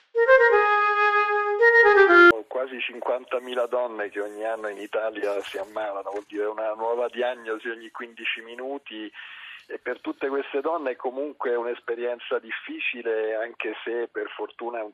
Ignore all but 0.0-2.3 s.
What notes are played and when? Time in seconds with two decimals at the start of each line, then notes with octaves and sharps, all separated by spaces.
0.15 A#4
0.27 C5
0.39 A#4
0.51 G#4
1.59 A#4
1.73 A#4
1.84 G#4
1.96 G4
2.08 F4